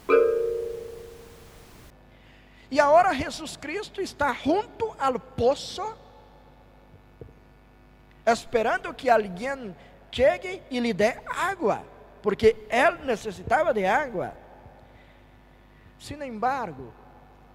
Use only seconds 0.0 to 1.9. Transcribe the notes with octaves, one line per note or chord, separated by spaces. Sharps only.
F#4 A4 A#4 C5 D5